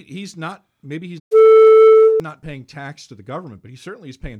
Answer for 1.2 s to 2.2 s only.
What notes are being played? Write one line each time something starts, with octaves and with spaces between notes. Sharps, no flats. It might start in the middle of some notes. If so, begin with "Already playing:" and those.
A4